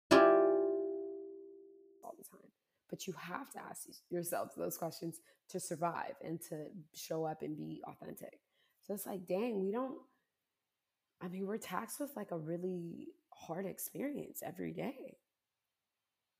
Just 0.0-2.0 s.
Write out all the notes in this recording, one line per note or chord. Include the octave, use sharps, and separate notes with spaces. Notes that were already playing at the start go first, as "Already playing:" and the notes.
E4 F4 G4 D5 G#5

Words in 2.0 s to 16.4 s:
all the time. But you have to ask yourself those questions to survive and to show up and be authentic so it's like dang we don't i mean we're taxed with like a really hard experience every day